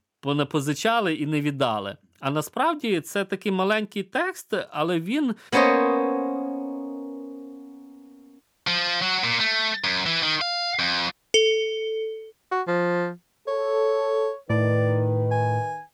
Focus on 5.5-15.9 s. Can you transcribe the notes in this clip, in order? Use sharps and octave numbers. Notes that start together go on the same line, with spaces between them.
A#3 B3 C#4 C5 C#5 D#5
F3
F#3
A#2
A3
F#2
E3
D#3
F5
F2
A4
F#4
F3
A4 C#5
A2 D#3 B4 D5
G#5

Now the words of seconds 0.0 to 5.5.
понапозичали і не віддали. А насправді це такий маленький текст, але він